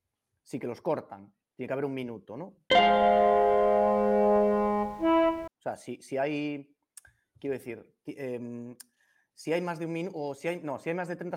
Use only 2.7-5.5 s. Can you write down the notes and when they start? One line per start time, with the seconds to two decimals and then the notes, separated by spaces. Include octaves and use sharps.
2.71 G#3 C5 F5
5.01 E4